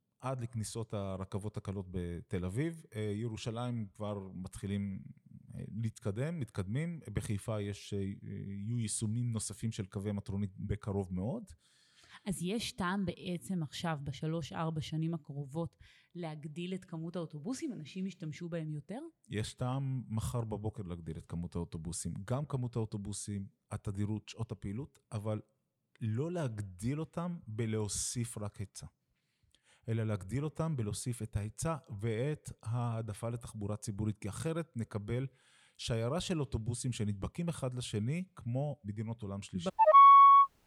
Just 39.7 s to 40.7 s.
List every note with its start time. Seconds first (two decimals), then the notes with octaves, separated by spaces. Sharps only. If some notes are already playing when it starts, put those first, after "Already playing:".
39.79 A5
39.86 D#5
39.93 C#6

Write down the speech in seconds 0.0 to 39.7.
עד לכניסות הרכבות הקלות בתל אביב. אה, ירושלים כבר מתחילים אה, להתקדם, מתקדמים. בחיפה יש, אה, יהיו יישומים נוספים של קווי מטרונית בקרוב מאוד. אז יש טעם בעצם עכשיו, בשלוש-ארבע שנים הקרובות, להגדיל את כמות האוטובוסים? אנשים ישתמשו בהם יותר? יש טעם מחר בבוקר להגדיל את כמות האוטובוסים. גם כמות האוטובוסים, התדירות, שעות הפעילות, אבל לא להגדיל אותם בלהוסיף רק היצע. אלא להגדיל אותם בלהוסיף את ההיצע ואת העדפה לתחבורה ציבורית, כי אחרת נקבל שיירה של אוטובוסים שנדבקים אחד לשני, כמו מדינות עולם שלישי.